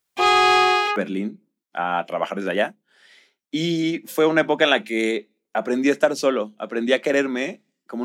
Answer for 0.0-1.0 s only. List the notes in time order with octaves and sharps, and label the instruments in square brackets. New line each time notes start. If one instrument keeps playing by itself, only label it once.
[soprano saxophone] F#4 [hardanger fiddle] G#4 [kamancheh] D#6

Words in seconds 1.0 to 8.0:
Berlín a trabajar desde allá. Y fue una época en la que aprendí a estar solo, aprendí a quererme como